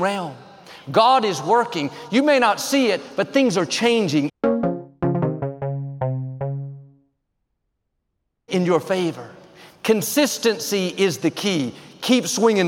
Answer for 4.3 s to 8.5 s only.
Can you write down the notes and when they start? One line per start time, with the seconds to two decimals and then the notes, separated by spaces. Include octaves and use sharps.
4.44 A#3 C#4
4.63 C#3 F3
5.02 C#3 F3
5.15 F3
5.22 C3 D#3
5.42 C#3
5.62 C#3
6.01 C3
6.41 C#3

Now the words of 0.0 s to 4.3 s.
realm. God is working. You may not see it, but things are changing